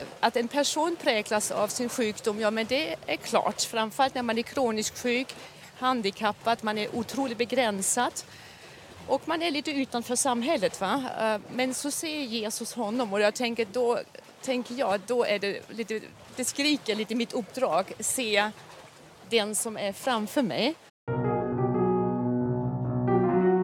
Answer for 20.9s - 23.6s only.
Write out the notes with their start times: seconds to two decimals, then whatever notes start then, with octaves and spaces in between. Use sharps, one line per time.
21.08 B1 A#4
21.24 G#4
21.30 B2
21.41 G#4
21.52 B1
21.58 G4
21.74 F#3 G#4
21.96 B2
22.18 B2
22.41 B1
22.63 B1
22.85 B1
23.07 F#3 G4
23.24 F4
23.29 F#3
23.41 F#4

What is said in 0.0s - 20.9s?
Att en person präglas av sin sjukdom, ja men det är klart. Framförallt när man är kroniskt sjuk, handikappad, man är otroligt begränsad och man är lite utanför samhället. Va? Eh, men så ser Jesus honom och jag tänker då tänker jag då är det lite, det skriker lite mitt uppdrag, se den som är framför mig.